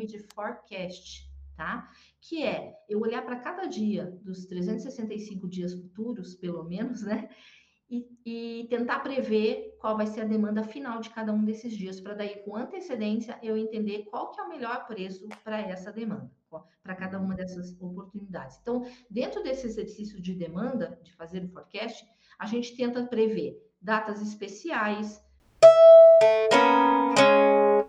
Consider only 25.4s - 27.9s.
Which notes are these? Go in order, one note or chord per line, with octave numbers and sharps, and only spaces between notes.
E5
A3
A#3 B3 C#4
G#3 C#4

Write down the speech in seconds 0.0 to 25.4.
de forecast, tá? Que é eu olhar para cada dia dos 365 dias futuros, pelo menos, né? E, e, tentar prever qual vai ser a demanda final de cada um desses dias, para daí, com antecedência, eu entender qual que é o melhor preço para essa demanda, para cada uma dessas oportunidades. Então, dentro desse exercício de demanda, de fazer o forecast, a gente tenta prever datas especiais,